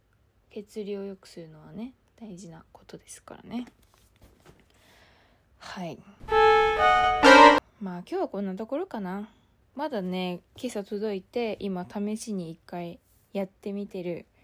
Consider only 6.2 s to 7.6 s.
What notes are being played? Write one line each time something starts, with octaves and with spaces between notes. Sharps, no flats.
A4 G#5
D#5 F#5
C#4 D4 A#4 C5 B5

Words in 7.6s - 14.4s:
まあ今日はこんなところかな。まだね今朝届いて今試しに一回やってみてる